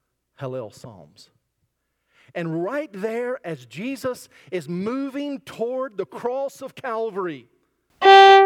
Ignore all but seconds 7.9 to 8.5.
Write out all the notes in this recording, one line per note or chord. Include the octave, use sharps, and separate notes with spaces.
G4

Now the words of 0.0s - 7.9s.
Hallel Psalms. And right there, as Jesus is moving toward the cross of Calvary,